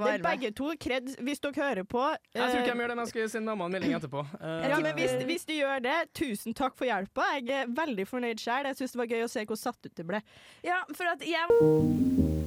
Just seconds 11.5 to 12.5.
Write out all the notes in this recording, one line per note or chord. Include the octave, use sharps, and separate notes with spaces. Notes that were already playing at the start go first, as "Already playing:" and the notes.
Already playing: A#4
D#3
G1
F2
D#2